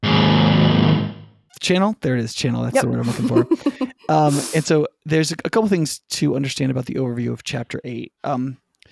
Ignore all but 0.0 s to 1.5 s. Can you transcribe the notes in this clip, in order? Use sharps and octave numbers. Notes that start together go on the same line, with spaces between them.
D#2 G#2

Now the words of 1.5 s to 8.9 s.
Channel, there it is, channel. That's yep. the word I'm looking for. um and so there's a, a, couple things to understand about the overview of chapter 8. Um